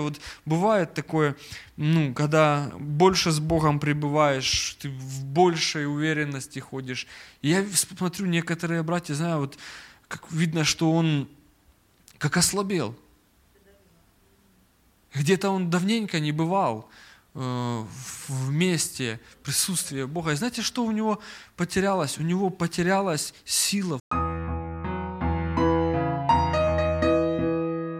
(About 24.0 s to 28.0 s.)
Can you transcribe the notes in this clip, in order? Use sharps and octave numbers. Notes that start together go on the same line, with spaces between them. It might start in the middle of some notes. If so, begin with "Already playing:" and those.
E2 D#6
E2
F#3
E2
E3 B5
C#3
E2 A#5
D#5
E2
D#5
E3 D#5
E3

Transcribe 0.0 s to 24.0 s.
вот бывает такое, ну, когда больше с Богом пребываешь, ты в большей уверенности ходишь. И я смотрю, некоторые братья, знаю, вот как видно, что он как ослабел. Где-то он давненько не бывал э, в месте присутствия Бога. И знаете, что у него потерялось? У него потерялась сила